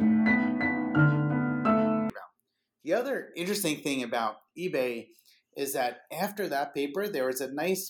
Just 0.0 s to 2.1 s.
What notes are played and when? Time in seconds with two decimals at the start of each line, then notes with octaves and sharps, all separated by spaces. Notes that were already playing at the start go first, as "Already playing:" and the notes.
Already playing: A2 A3 B6
0.26 B3 B6
0.60 B3 B6
0.95 D3 F6
1.30 B3
1.65 A3 E6